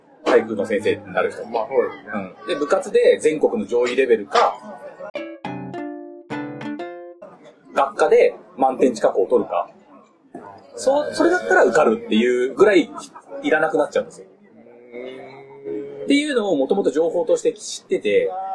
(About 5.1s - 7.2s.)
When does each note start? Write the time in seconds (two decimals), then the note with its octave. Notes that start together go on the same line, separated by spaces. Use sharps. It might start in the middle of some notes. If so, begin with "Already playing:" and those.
5.15 E4 C#5 D5
5.45 C2 F#2 C3 F#3 D4 G#5
5.74 D4 F4
6.30 C2 A2 D3 D4 B4 A5
6.62 A3 D4
6.79 F4 C5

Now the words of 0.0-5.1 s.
体育の先生になる人。うん、で、部活で全国の上位レベルか、